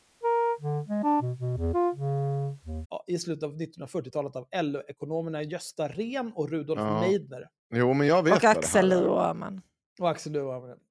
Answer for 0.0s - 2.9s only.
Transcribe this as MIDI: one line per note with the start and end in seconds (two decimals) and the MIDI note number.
0.23 0.52 70
0.61 0.80 50
0.88 1.02 56
1.03 1.20 62
1.22 1.32 47
1.39 1.55 47
1.57 1.71 40
1.74 1.89 65
1.95 2.51 49
2.64 2.80 39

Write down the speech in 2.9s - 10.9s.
i slutet av 1940-talet av LO-ekonomerna Gösta Rehn och Rudolf Ja. Meidner. Jo, men jag vet Och Axel. Luhrmann. Och Axel Luhrmann.